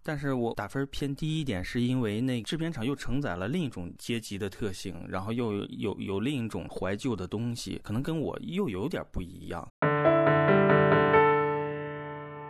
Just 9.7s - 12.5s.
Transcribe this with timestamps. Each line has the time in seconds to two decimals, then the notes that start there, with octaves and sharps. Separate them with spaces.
9.82 D3
10.05 E4
10.27 D3
10.48 G3
10.70 D3
10.92 D3
11.13 A4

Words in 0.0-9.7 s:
但是我打分偏低一点，是因为那制片厂又承载了另一种阶级的特性，然后又有有有另一种怀旧的东西，可能跟我又有点不一样。